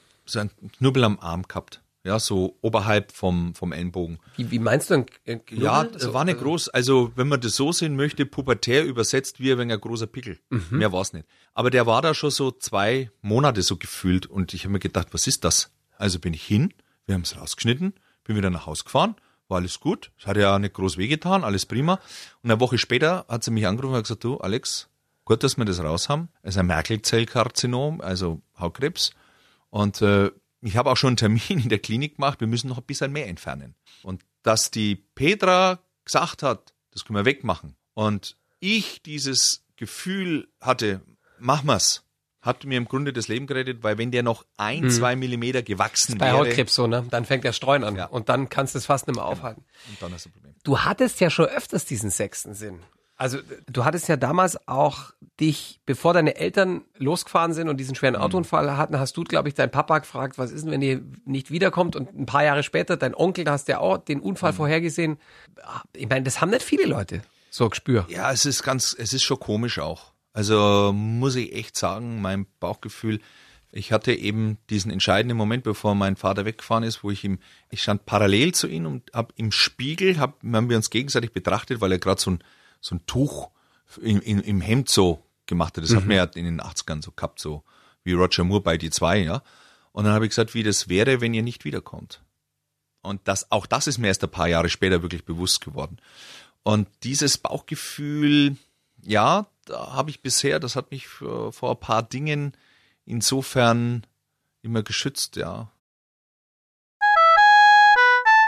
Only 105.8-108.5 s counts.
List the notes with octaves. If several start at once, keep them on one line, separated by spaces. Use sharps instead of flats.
G#5
E5
G#5
B4
A5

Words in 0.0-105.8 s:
so ein Knubbel am Arm gehabt ja, so oberhalb vom, vom Ellenbogen. Wie, wie meinst du ein Knubbel? Ja, so, war nicht also groß. Also, wenn man das so sehen möchte, pubertär übersetzt wie ein, ein großer Pickel. Mhm. Mehr war's nicht. Aber der war da schon so zwei Monate so gefühlt und ich habe mir gedacht, was ist das? Also bin ich hin, wir haben es rausgeschnitten, bin wieder nach Hause gefahren, war alles gut. Es hat ja nicht groß wehgetan, alles prima. Und eine Woche später hat sie mich angerufen und gesagt, du, Alex, gut, dass wir das raus haben. Es ist ein Merkelzellkarzinom, also Hautkrebs. Und äh, ich habe auch schon einen Termin in der Klinik gemacht, wir müssen noch ein bisschen mehr entfernen. Und dass die Petra gesagt hat, das können wir wegmachen. Und ich dieses Gefühl hatte, mach mal's, hat mir im Grunde das Leben gerettet, weil wenn der noch ein, hm. zwei Millimeter gewachsen bei wäre. Bei Hautkrebs so, ne? Dann fängt der Streuen an. Ja. Und dann kannst du es fast nicht mehr genau. aufhalten. Und dann hast du ein Problem. Du hattest ja schon öfters diesen sechsten Sinn. Also du hattest ja damals auch dich, bevor deine Eltern losgefahren sind und diesen schweren mhm. Autounfall hatten, hast du, glaube ich, deinen Papa gefragt, was ist denn, wenn ihr nicht wiederkommt? Und ein paar Jahre später, dein Onkel, da hast ja auch den Unfall mhm. vorhergesehen. Ich meine, das haben nicht viele Leute so gespür. Ja, es ist ganz, es ist schon komisch auch. Also muss ich echt sagen, mein Bauchgefühl, ich hatte eben diesen entscheidenden Moment, bevor mein Vater weggefahren ist, wo ich ihm, ich stand parallel zu ihm und hab im Spiegel, hab, haben wir uns gegenseitig betrachtet, weil er gerade so ein so ein Tuch in, in, im Hemd so gemacht hat. Das mhm. hat man ja in den 80ern so gehabt, so wie Roger Moore bei die zwei, ja. Und dann habe ich gesagt, wie das wäre, wenn ihr nicht wiederkommt. Und das, auch das ist mir erst ein paar Jahre später wirklich bewusst geworden. Und dieses Bauchgefühl, ja, da habe ich bisher, das hat mich vor, vor ein paar Dingen insofern immer geschützt, ja.